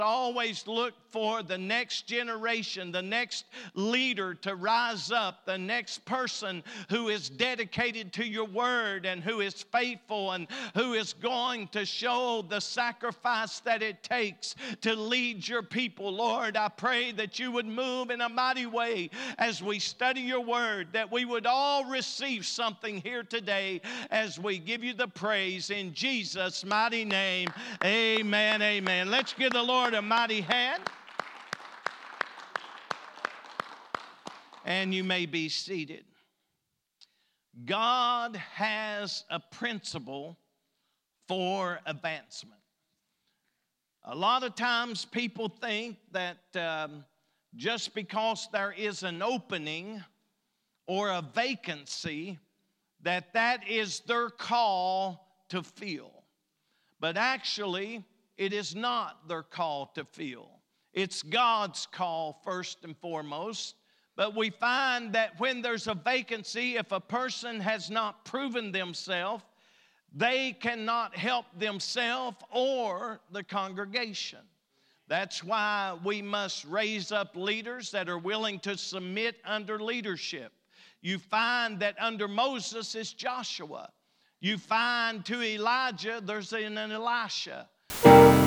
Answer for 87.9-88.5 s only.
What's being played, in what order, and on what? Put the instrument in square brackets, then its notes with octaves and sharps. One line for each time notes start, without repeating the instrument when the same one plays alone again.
[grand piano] F2 C3 D#3 G3 A#3 [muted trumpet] A#4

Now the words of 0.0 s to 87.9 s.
always looked for the next generation, the next leader to rise up, the next person who is dedicated to your word and who is faithful and who is going to show the sacrifice that it takes to lead your people. Lord, I pray that you would move in a mighty way as we study your word, that we would all receive something here today as we give you the praise in Jesus' mighty name. Amen. Amen. Let's give the Lord a mighty hand. And you may be seated. God has a principle for advancement. A lot of times people think that um, just because there is an opening or a vacancy, that that is their call to fill. But actually, it is not their call to fill. It's God's call first and foremost. But we find that when there's a vacancy, if a person has not proven themselves, they cannot help themselves or the congregation. That's why we must raise up leaders that are willing to submit under leadership. You find that under Moses is Joshua. You find to Elijah, there's an Elisha.